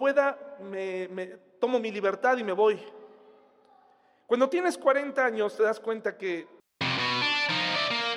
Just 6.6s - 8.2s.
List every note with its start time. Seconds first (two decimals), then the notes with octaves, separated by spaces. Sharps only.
6.81 F2 C3
6.98 B2
7.22 D4
7.50 F3 D#4
7.76 D5 E5
7.91 A#3